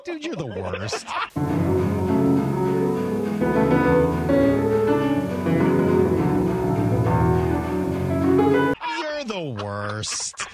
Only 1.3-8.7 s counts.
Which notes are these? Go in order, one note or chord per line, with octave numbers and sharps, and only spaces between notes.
F#1 D3
F#1 E3
G#2 F#3
G#2 G#3
F#3
C#3 A3
C#2
C#3
F#3
A3
B3
G#2
G#3
E3
D2 B3
C#3 A3
D3 B3
E2
B3
D2
A2 C#4
G#3
A4
A3
C#3 D4
C#4
F#2
B3
C#3 E3
F#3 G#3
F#1 G#3
B2 F#3
D2 E3
D3 F#3
B1 E3
B1
A1 D3
A1
E1 B3
E2
F#4
E3
F#3 D4
F#3
F#1
C#3
F#2 E4
C#3 F#4
D3 G#4
B4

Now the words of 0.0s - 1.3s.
Dude, you're the worst.